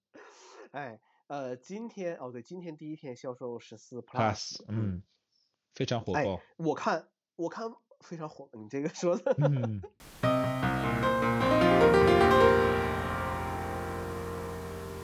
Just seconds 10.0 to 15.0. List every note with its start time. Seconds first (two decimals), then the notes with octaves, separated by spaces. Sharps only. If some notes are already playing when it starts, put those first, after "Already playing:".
10.23 C3 D#5
10.44 C3
10.62 C2
10.83 A#2
11.03 A#2 C5
11.22 A#2
11.40 A#1 C4
11.51 D#4
11.61 F3 F4
11.71 G4
11.81 D#2 A#4
11.94 G4
12.01 F1
12.07 F4
12.20 A#1 G4
12.31 C5
12.40 A#4